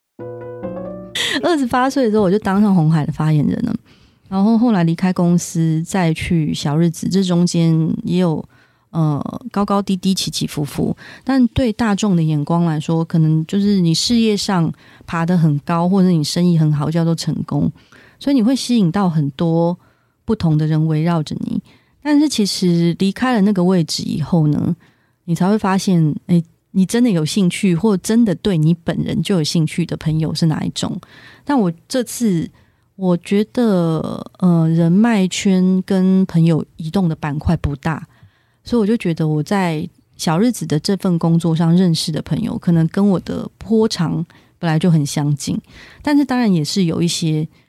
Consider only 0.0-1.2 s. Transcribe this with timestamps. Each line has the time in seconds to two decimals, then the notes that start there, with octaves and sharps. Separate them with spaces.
0.19 A#2 B4
0.41 B4
0.63 B1 C5
0.76 C#5
0.85 D5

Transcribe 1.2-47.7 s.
二十八岁的时候我就当上红海的发言人了。然后后来离开公司，再去小日子，这中间也有。呃，高高低低，起起伏伏，但对大众的眼光来说，可能就是你事业上爬得很高，或者你生意很好，叫做成功，所以你会吸引到很多不同的人围绕着你。但是其实离开了那个位置以后呢，你才会发现，哎，你真的有兴趣，或真的对你本人就有兴趣的朋友是哪一种？但我这次我觉得，呃，人脉圈跟朋友移动的板块不大。所以我就觉得我在小日子的这份工作上认识的朋友，可能跟我的波长本来就很相近，但是当然也是有一些